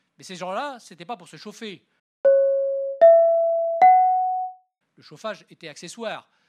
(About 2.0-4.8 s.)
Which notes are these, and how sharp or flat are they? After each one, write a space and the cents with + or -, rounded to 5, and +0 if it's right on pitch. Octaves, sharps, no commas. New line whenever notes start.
C#5 -25
E5 +20
F#5 +5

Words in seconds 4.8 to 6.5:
Le chauffage était accessoire.